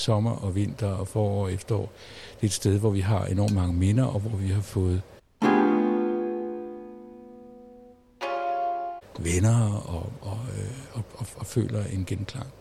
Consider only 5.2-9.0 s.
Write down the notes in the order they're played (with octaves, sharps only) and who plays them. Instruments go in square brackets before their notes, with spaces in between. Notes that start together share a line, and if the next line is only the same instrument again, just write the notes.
[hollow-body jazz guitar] A3 B3 D4 F4 G4 G#4
[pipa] C#3 G3 C#4 F4